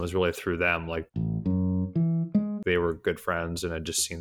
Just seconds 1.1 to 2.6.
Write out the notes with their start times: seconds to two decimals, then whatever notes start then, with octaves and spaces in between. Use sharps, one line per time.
1.16 A1
1.46 F#2
1.95 E3
2.35 G#3